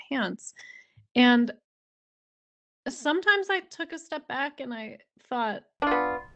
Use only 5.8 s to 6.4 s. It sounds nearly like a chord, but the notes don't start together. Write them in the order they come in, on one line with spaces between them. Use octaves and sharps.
D4 F4 B3